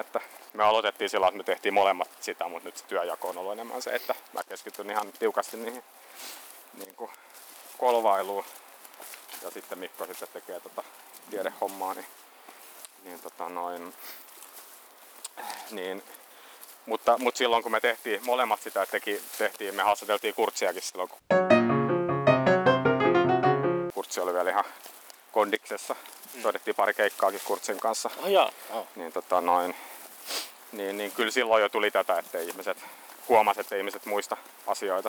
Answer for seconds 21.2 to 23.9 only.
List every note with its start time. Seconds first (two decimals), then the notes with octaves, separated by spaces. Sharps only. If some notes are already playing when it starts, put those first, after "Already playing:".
21.31 F#3 C#5
21.50 A#2 D#5
21.69 C#3
21.89 F3
22.09 C#3
22.27 C3 D#5
22.46 F#3 C#5
22.65 C3 C5
22.85 C3 A#4
23.00 G#4
23.04 F3
23.14 F4
23.24 C3 F#4
23.43 C#3 F#4
23.63 F3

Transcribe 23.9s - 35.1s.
Kurtsi oli vielä ihan kondiksessa. Mm. Soitettiin pari keikkaakin Kurtsin kanssa. Oh, jaa. Oh. Niin, tota, noin, niin, niin kyllä silloin jo tuli tätä, että ihmiset huomasivat, että ihmiset muista asioita.